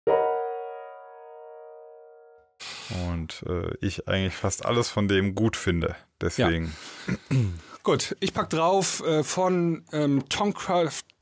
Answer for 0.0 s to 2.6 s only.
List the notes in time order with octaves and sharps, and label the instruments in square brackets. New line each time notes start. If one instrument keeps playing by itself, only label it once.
[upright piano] A#4 C#5 D#5 F#5 A#5 B5